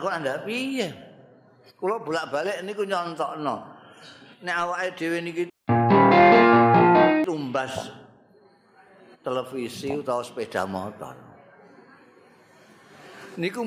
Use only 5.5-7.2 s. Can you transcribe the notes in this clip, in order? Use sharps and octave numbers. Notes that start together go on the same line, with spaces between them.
A#2
G3
F4
A#3
A#2
F3
D#4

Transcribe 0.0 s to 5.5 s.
Qur'an ndak piye. Kula bolak-balik niku nyontokno. Nek awake dhewe niki